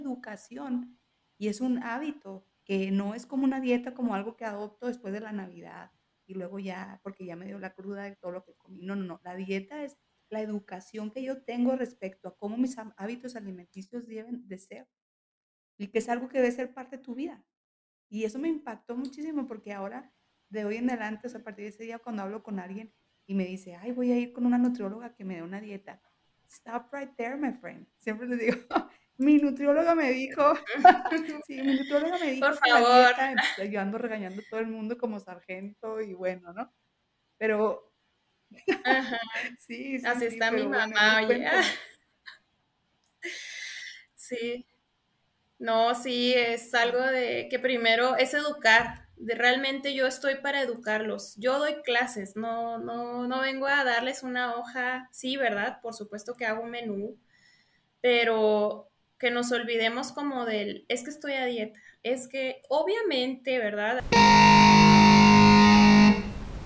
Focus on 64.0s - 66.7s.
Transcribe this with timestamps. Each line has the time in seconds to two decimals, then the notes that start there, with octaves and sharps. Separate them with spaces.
64.13 G#3 A#4